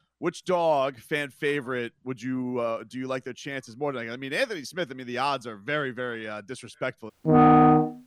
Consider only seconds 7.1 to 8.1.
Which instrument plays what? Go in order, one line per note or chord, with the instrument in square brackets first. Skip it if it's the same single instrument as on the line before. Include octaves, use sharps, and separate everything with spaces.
[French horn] D#3 [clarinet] B3